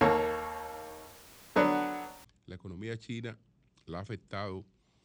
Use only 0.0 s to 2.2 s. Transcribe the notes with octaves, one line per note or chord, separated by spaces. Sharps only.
D#2 A#3 A4 C#5
D3 F#3 B3 D4